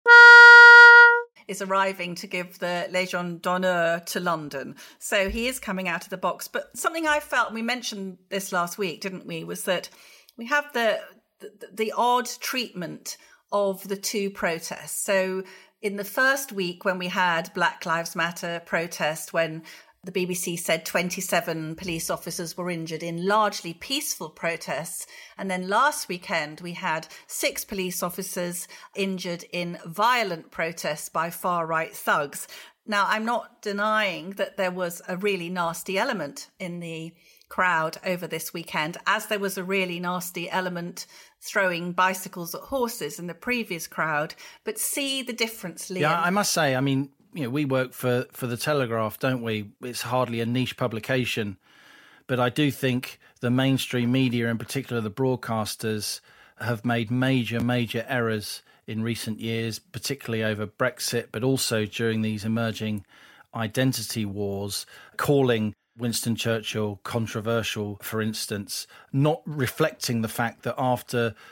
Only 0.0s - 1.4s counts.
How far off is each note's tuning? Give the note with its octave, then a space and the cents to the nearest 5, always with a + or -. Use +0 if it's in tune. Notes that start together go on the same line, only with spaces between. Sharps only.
A#4 +35